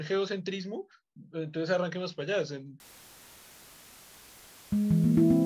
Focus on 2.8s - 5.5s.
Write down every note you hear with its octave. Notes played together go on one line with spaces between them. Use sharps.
G#3
E3
A#3
E4
C4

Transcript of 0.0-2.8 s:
geocentrismo, entonces arranquemos para allá.